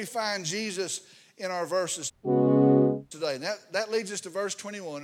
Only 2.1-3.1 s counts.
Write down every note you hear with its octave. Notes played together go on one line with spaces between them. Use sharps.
C#3 G#3 B3 F#4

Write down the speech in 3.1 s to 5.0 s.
today. And that, that leads us to verse 21,